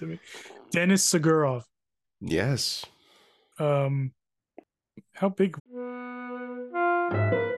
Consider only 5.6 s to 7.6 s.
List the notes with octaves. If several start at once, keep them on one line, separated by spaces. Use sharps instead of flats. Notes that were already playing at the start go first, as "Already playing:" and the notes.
B3
F4
G#2 F#3 E5
A#3 B4